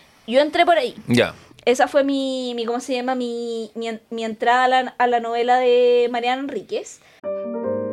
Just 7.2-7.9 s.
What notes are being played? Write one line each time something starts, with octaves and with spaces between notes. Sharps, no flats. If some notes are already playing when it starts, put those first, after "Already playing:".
G3 D5
A#3
A#4
G#2 C5